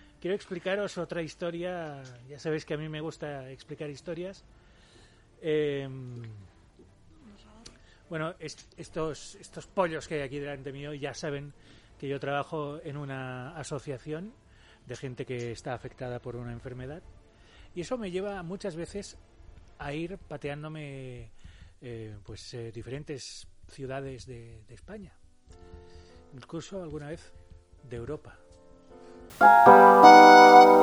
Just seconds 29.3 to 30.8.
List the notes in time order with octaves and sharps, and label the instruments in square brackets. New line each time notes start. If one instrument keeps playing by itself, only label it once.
[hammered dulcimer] F5 G#5 A#5
G3 B3 G4
[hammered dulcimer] D#4 [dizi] F#5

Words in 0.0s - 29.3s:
Quiero explicaros otra historia. Ya sabéis que a mí me gusta explicar historias. Eh, Bueno, es- estos, estos pollos que hay aquí delante mío ya saben que yo trabajo en una asociación de gente que está afectada por una enfermedad y eso me lleva muchas veces a ir pateándome eh, pues eh, diferentes ciudades de, de España, incluso alguna vez de Europa.